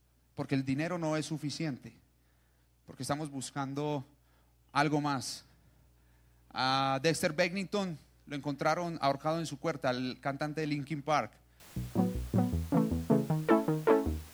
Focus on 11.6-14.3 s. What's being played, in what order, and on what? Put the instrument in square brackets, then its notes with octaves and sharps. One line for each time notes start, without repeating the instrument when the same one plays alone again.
[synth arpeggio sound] B1
A2 F#3 B3
B1
A2 F#3 B3
E2
C#3 E3 A3
E2
C#3 E3 A3
D#3
A3 C#4 E4 A4
D#3
A3 C#4 E4 A4
D#2